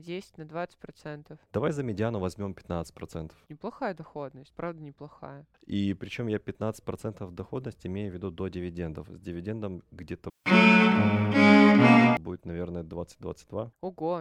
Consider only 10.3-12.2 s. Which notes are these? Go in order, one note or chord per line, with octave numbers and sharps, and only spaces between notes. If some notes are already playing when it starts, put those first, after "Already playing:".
F#3 A3
G#2
G#3 C#4
B2 A#3